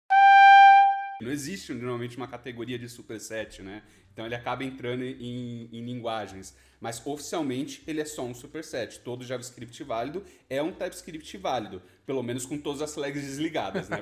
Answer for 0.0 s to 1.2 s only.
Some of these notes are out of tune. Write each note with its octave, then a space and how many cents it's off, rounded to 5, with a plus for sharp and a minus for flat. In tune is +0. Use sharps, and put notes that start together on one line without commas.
G5 +10